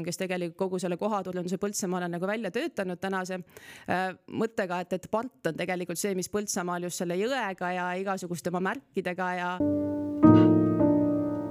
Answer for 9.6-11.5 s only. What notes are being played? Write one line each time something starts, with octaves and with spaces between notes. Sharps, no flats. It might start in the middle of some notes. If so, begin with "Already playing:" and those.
Already playing: G2 D3 D4
A2 F3 A#3 D#4
D4